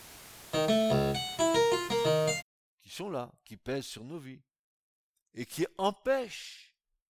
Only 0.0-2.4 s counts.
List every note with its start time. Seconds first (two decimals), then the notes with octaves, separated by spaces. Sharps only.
0.54 D#3
0.68 A3
0.90 C#2
1.15 F#5
1.39 E4
1.54 A#4
1.72 F4
1.90 A#3
2.05 D#3
2.28 F5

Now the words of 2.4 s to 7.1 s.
qui sont là, qui pèsent sur nos vies, et qui empêchent